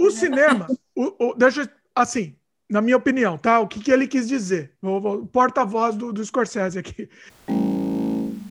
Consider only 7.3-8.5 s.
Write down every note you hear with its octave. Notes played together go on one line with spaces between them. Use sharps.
A1 G3 A3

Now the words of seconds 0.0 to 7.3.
O cinema, o, o, deixa eu, assim, na minha opinião, tá? O que, que ele quis dizer? O porta-voz do, do Scorsese aqui.